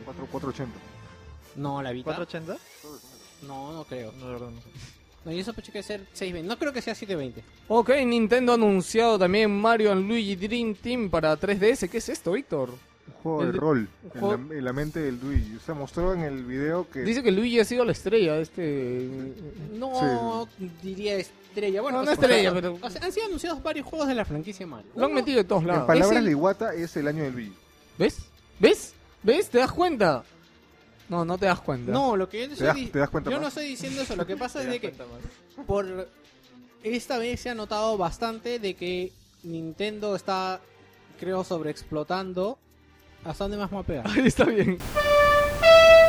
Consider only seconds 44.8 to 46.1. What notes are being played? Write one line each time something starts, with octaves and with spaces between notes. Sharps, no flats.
D5
E5